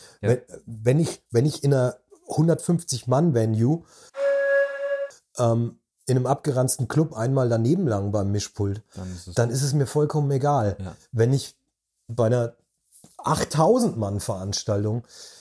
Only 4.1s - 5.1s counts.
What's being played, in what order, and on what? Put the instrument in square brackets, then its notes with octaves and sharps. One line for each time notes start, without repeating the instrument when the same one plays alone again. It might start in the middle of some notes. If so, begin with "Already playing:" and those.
[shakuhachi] C#5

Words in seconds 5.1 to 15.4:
ähm, in einem abgeranzten Club einmal daneben lang beim Mischpult, dann ist es, dann ist es mir vollkommen egal. Ja. Wenn ich bei einer 8000 Mann Veranstaltung